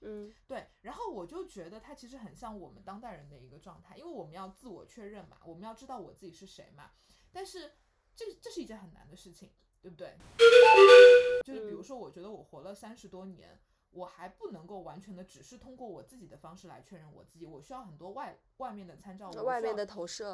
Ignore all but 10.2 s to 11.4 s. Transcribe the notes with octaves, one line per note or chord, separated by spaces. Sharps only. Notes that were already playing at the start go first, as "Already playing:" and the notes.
A#4
B4
A5
G4
B4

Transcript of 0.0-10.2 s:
嗯对，然后我就觉得他其实很像我们当代人的一个状态，因为我们要自我确认嘛，我们要知道我自己是谁嘛。但是这这是一件很难的事情，对不对？